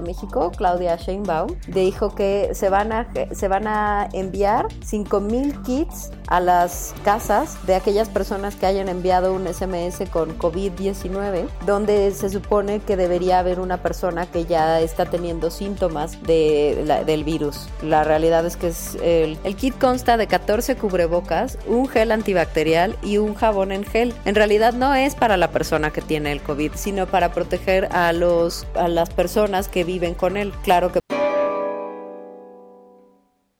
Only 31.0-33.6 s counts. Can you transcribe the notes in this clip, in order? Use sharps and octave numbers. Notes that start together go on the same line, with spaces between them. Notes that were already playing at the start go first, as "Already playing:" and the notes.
G3 B3 C#4 D#4 G#4 D5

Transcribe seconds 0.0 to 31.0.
México, Claudia Sheinbaum, dijo que se van a, se van a enviar 5.000 kits a las casas de aquellas personas que hayan enviado un SMS con COVID-19 donde se supone que debería haber una persona que ya está teniendo síntomas de del virus. La realidad es que es el, el kit consta de 14 cubrebocas, un gel antibacterial y un jabón en gel. En realidad no es para la persona que tiene el COVID, sino para proteger a los a las personas que viven con él. Claro que